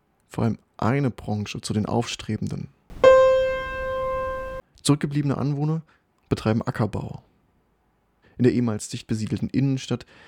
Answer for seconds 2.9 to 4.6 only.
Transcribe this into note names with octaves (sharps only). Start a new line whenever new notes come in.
C5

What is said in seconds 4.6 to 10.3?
Zurückgebliebene Anwohner betreiben Ackerbau. In der ehemals dicht besiedelten Innenstadt